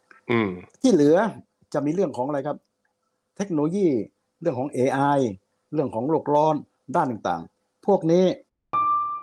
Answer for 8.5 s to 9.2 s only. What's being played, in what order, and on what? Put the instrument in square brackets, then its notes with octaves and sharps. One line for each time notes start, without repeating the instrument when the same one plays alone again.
[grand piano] D6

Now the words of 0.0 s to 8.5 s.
อืมที่เหลือจะมีเรื่องของอะไรครับเทคโนโลยี เรื่องของ AI เรื่องของโลกร้อนด้านต่างๆ พวกนี้